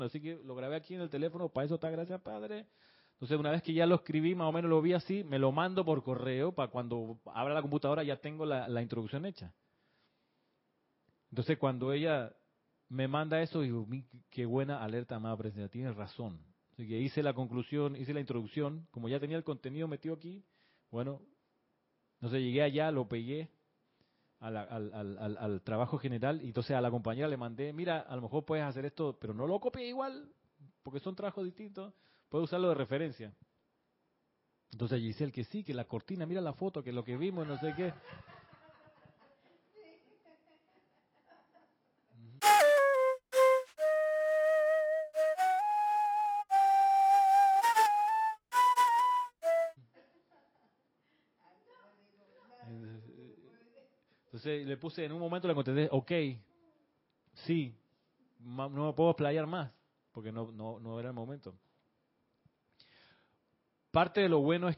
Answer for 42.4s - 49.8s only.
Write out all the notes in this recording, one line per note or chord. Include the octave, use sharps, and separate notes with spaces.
G#5
D5
C#5
C5
C5
D#5
D#5
F#5
G#5
G5
A#5
A5
G#5
A5
B5
B5
A#5
B5
E5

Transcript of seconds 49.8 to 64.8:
Entonces le puse, en un momento le contesté, ok, sí, no me puedo explayar más, porque no, no, no era el momento. Parte de lo bueno es